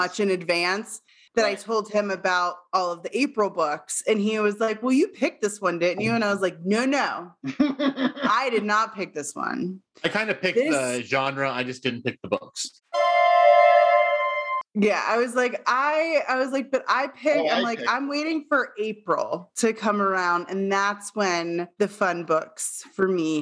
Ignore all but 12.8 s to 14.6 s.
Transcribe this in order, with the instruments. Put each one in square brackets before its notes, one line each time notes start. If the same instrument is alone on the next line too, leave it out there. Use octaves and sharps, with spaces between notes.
[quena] D5 [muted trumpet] E5 [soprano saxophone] F5 [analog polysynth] C6